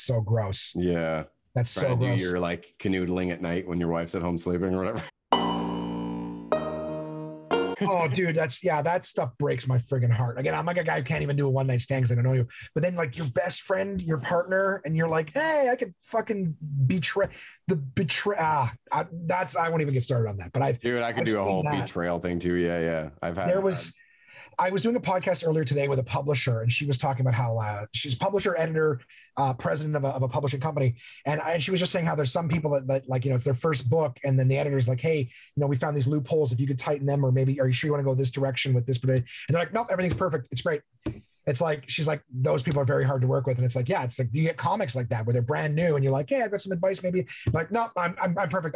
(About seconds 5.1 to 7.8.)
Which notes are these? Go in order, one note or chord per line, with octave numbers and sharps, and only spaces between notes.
A#1 G3 B5
D#2 D#5
D#3
F#2 F4 A#4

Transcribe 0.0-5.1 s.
so gross. yeah. That's so Trying to do gross. your like canoodling at night when your wife's at home sleeping or whatever.